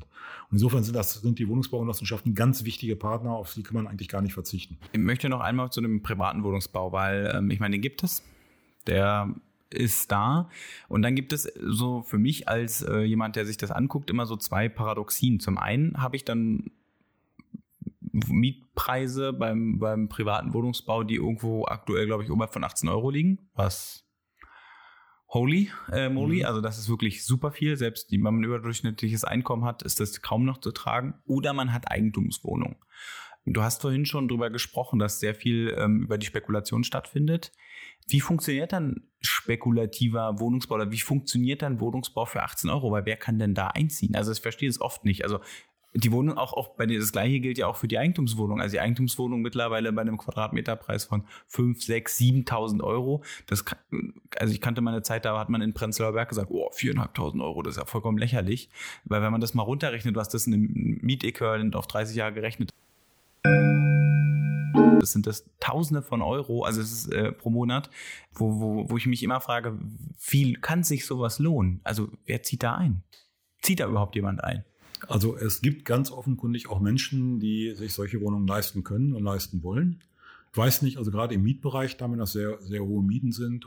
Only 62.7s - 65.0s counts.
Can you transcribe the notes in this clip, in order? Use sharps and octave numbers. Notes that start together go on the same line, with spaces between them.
D3 G#3 F#6 G6 D7 D#7
A#3 B3 D#4 G#4 A4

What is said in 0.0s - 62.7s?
Und insofern sind das sind die Wohnungsbaugenossenschaften ganz wichtige Partner, auf die kann man eigentlich gar nicht verzichten. Ich möchte noch einmal zu dem privaten Wohnungsbau, weil ähm, ich meine, den gibt es. Der ist da. Und dann gibt es so für mich als äh, jemand, der sich das anguckt, immer so zwei Paradoxien. Zum einen habe ich dann Mietpreise beim, beim privaten Wohnungsbau, die irgendwo aktuell, glaube ich, oberhalb von 18 Euro liegen, was holy äh, moly, mhm. also das ist wirklich super viel. Selbst wenn man ein überdurchschnittliches Einkommen hat, ist das kaum noch zu tragen. Oder man hat Eigentumswohnung. Du hast vorhin schon drüber gesprochen, dass sehr viel ähm, über die Spekulation stattfindet. Wie funktioniert dann spekulativer Wohnungsbau oder wie funktioniert dann Wohnungsbau für 18 Euro? Weil wer kann denn da einziehen? Also ich verstehe es oft nicht. Also die Wohnung auch, auch bei dir, das gleiche gilt ja auch für die Eigentumswohnung. Also die Eigentumswohnung mittlerweile bei einem Quadratmeterpreis von fünf, sechs, siebentausend Euro. Das kann, also ich kannte mal eine Zeit, da hat man in Prenzlauer Berg gesagt, oh, viereinhalbtausend Euro, das ist ja vollkommen lächerlich. Weil wenn man das mal runterrechnet, was das in einem Mietäquivalent auf 30 Jahre gerechnet